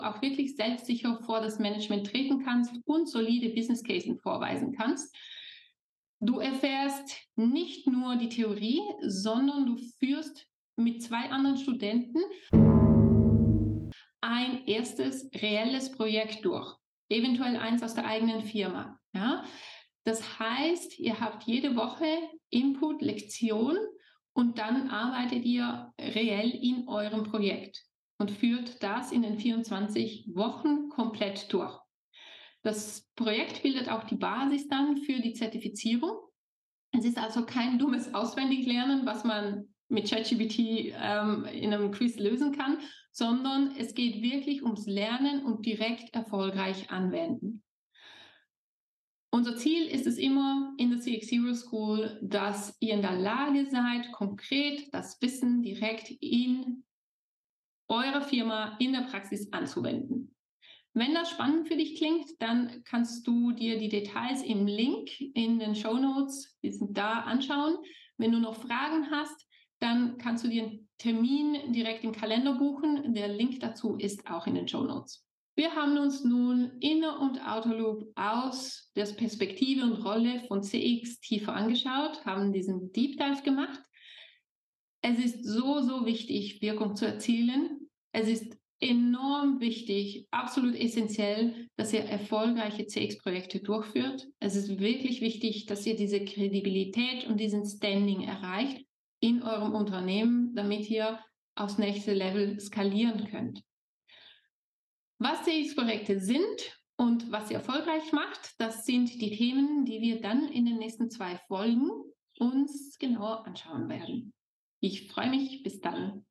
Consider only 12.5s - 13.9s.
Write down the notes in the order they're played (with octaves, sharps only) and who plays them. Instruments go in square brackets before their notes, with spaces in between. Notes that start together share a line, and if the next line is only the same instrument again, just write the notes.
[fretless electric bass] G#1 D#2 A2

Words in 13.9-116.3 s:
ein erstes reelles Projekt durch, eventuell eins aus der eigenen Firma. Ja? Das heißt, ihr habt jede Woche Input, Lektion und dann arbeitet ihr reell in eurem Projekt und führt das in den 24 Wochen komplett durch. Das Projekt bildet auch die Basis dann für die Zertifizierung. Es ist also kein dummes Auswendiglernen, was man mit ChatGPT ähm, in einem Quiz lösen kann, sondern es geht wirklich ums Lernen und direkt erfolgreich anwenden. Unser Ziel ist es immer in der CX Zero School, dass ihr in der Lage seid, konkret das Wissen direkt in eurer Firma in der Praxis anzuwenden. Wenn das spannend für dich klingt, dann kannst du dir die Details im Link in den Show Notes, die sind da, anschauen. Wenn du noch Fragen hast, dann kannst du dir einen Termin direkt im Kalender buchen. Der Link dazu ist auch in den Show Notes. Wir haben uns nun Inner- und Outer Loop aus der Perspektive und Rolle von CX tiefer angeschaut, haben diesen Deep Dive gemacht. Es ist so, so wichtig, Wirkung zu erzielen. Es ist enorm wichtig, absolut essentiell, dass ihr erfolgreiche CX-Projekte durchführt. Es ist wirklich wichtig, dass ihr diese Kredibilität und diesen Standing erreicht in eurem Unternehmen, damit ihr aufs nächste Level skalieren könnt. Was CX-Projekte sind und was sie erfolgreich macht, das sind die Themen, die wir dann in den nächsten zwei Folgen uns genauer anschauen werden. Ich freue mich. Bis dann.